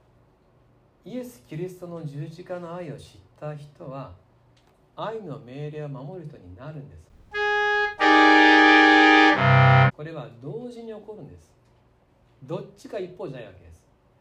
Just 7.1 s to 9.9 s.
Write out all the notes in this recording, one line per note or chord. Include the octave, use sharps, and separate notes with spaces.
G#4
D#4 G4 G#4 A#4 D5
G2 C3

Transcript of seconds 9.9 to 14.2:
これは同時に起こるんです。どっちか一方じゃないわけです。